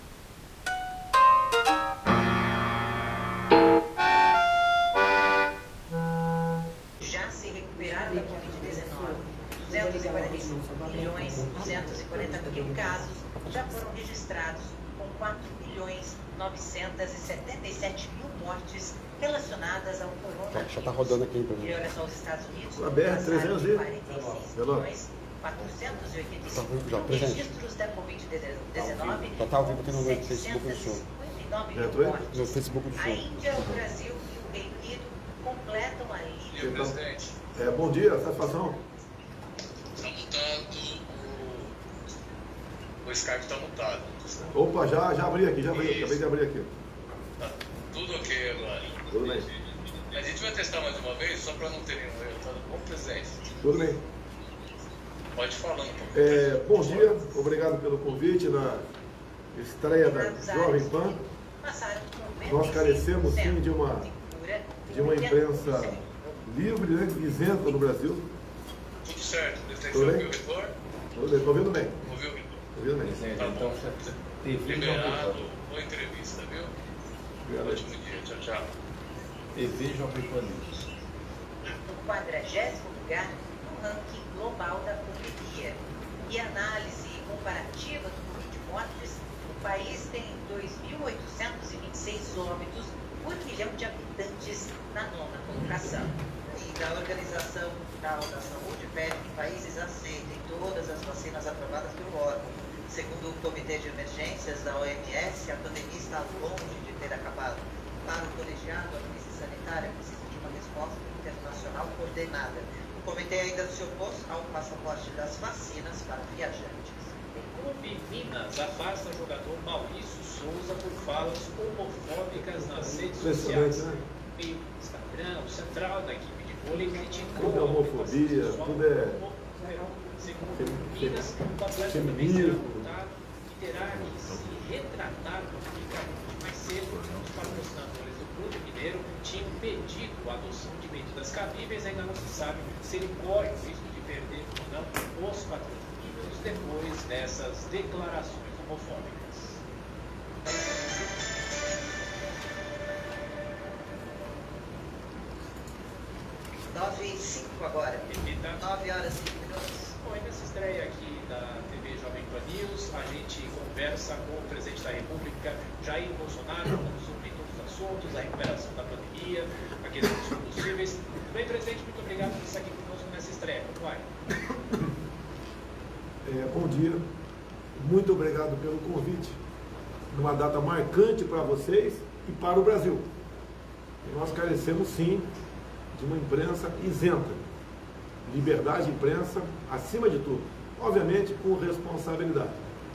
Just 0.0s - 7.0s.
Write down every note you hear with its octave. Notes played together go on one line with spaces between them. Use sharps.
F#5
C5 C#5 D#5 C6
A#4 F5 D#6
D#4 C#5 G5 E6
E1 B1 A#2
E4 G#4 A#4
F#4 G5 A5
F5
D4 G4 B4
E3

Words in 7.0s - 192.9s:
já se recuperaram da Covid-19. 245 milhões 240 mil casos já foram registrados, com 4 milhões 977 mil mortes relacionadas ao coronavírus. Já tá rodando aqui pra E mim. olha só os Estados Unidos. A BR passaram 300 de e- 46 Pelo- milhões 485 Tá já, registros da Covid-19. Já tá ao vivo aqui no Facebook do show. 759 Já mil entrou aí? mortes. No Facebook do A show. Índia, o Brasil e o Reino Unido completam a lista. Senhor É, bom dia, satisfação. está mutado o. Skype está mutado. Opa, já, já abri aqui, já abri, Isso. acabei de abrir aqui. Tá tudo ok agora. Tudo bem, A gente vai testar mais uma vez, só para não ter nenhum erro, tá bom, presidente? tudo bem. Pode falar um pouco. É, bom dia, obrigado pelo convite na estreia da Jovem Pan. Nós carecemos, sim, de uma- de uma imprensa livre, né, isenta no Brasil. Tudo certo, presidente, Tudo bem? Tudo Estou ouvindo bem, Ouviu? estou ouvindo bem. Tá bom. TV Liberado, boa entrevista, viu? Obrigado. Ótimo dia, tchau, tchau. TV Jovem Pan News. no 40 lugar no ranking global da pandemia. E análise comparativa do número de mortes, o país tem 2.826 óbitos por milhão de habitantes na nona colocação. E a Organização Mundial da Saúde pede que países aceitem todas as vacinas aprovadas pelo órgão. Segundo o Comitê de Emergências da OMS, a pandemia está longe de ter acabado. Para o colegiado, a crise sanitária precisa de uma resposta internacional coordenada. O comitê ainda se opôs ao passaporte das vacinas para viajantes. O Clube Minas afasta o jogador Maurício Souza por falas homofóbicas nas redes sociais. né? O Instagram, o central da equipe de vôlei criticou Tudo é a homofobia, tudo é como, Segundo Minas, o atleta fem- também será feminismo. multado e terá que se retratar publicamente. Mais cedo, os patrocinadores do Clube Mineiro tinham pedido a adoção de medidas cabíveis, ainda não se sabe se ele corre o risco de perder ou não os patrocínios depois dessas declarações homofóbicas. Nove e cinco agora. Repita. Nove horas e minutos. Bom, e nessa estreia aqui da TV Jovem Pan News, a gente conversa com o presidente da República, Jair Bolsonaro, falando sobre todos os assuntos, a recuperação da pandemia, a questão dos combustíveis. Bem, presidente, muito obrigado por estar aqui conosco nessa estreia. Vai? É, bom dia, muito obrigado pelo convite. Numa data marcante para vocês e para o Brasil. Nós carecemos sim de uma imprensa isenta. Liberdade de imprensa acima de tudo. Obviamente com responsabilidade.